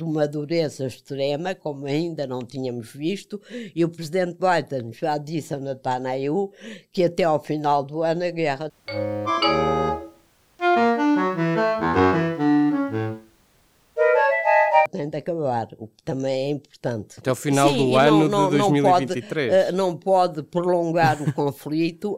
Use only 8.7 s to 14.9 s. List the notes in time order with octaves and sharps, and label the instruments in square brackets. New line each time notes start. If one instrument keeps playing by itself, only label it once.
[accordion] G#2 [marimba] C#5
[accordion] E4 C6 D6
[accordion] D#2 G#4 [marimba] E4 C#5 D5
[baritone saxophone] F4
A#3
D4
F#3
E3
A3
E2
F#2
E3
D3
C#4
A2
[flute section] A#4 B4 D#5
C#5 D5 A5
E5
D#5 E5 G#5 A5
D5 D#5 G5 A#5